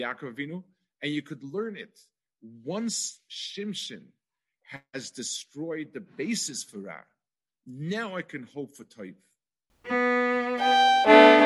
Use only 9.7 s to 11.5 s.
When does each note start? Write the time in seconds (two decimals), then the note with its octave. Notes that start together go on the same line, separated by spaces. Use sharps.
9.86 B3
10.60 G5
11.06 A3 B3 D4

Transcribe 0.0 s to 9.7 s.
Yaakov Avinu, and you could learn it once Shimshon has destroyed the basis for Ra. Now I can hope for Toiv.